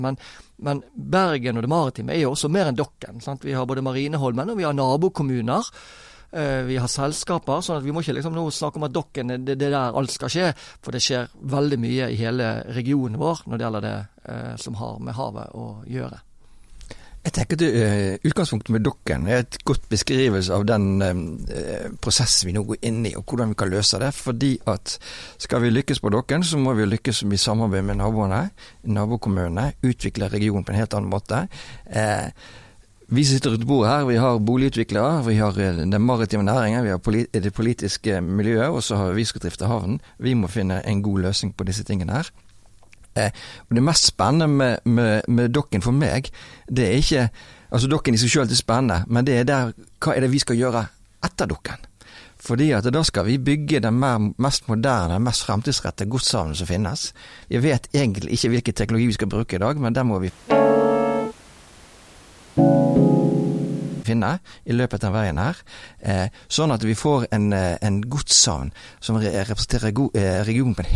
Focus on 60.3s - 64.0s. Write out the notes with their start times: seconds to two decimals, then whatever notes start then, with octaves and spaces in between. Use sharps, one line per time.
60.50 D3 A3 A#3 C#4 A4 C#5
62.57 C#3 E3 A3 C#4 E4 F#5
62.74 B3
62.96 D3 F3 G#3 C4 G#4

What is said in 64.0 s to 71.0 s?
finne i løpet av veien her. Eh, sånn at vi får en, eh, en godshavn som representerer eh, regionen på en